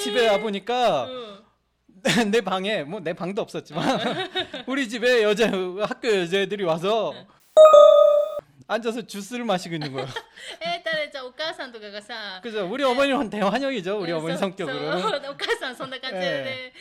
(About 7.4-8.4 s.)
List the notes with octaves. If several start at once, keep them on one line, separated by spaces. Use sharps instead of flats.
D#5
D#6
D5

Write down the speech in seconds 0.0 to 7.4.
집에 와 보니까 うん내 방에 뭐 내 방도 없었지만 우리 집에 여자 학교 여자애들이 와서